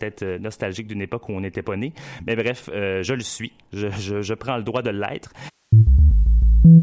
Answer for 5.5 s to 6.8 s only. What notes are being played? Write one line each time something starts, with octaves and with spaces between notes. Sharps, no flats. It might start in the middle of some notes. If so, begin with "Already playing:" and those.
A2
C2
D2
G#1
A1
A1
E3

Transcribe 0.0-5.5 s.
être euh, nostalgique d'une époque où on n'était pas né, mais bref, euh, je le suis. Je, je, prends le droit de l'être.